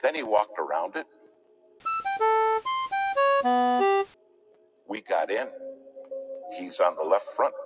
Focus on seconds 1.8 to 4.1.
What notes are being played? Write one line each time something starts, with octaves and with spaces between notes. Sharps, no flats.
E6
G5
A4
C6
G5
C#5
B3
G4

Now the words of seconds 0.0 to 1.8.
Then he walked around it.